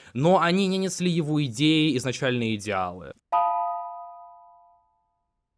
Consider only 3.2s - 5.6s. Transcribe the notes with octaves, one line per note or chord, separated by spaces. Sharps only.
F5 A5 B5 D#6